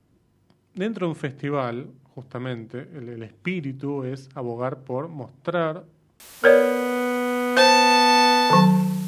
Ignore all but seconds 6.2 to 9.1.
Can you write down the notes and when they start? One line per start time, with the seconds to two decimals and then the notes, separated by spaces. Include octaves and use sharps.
6.44 B3 A#4 C#5 D5
7.57 C5 A5
8.50 D#3 F#3